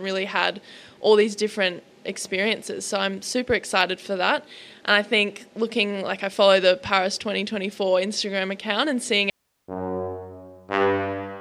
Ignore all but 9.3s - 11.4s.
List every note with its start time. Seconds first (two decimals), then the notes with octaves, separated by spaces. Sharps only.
9.69 F#2
10.70 G2